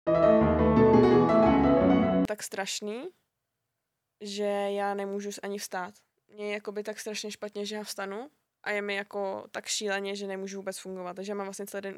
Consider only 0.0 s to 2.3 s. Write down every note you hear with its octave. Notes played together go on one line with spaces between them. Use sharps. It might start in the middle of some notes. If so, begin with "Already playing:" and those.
E3 D#5
E5
A3 D#5
D#2
A3 B4
B2 A4
B2 G#4
F#4
E3 G#4
A3 E5
G#5
C#2 F#5
B3 E5
C#5
F#2
F#5
F#2 E5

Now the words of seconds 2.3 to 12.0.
tak strašný, že já nemůžu ani vstát. Mně je jakoby tak strašně špatně, že já vstanu a je mi jako tak šíleně, že nemůžu vůbec fungovat. Takže já mám vlastně celý den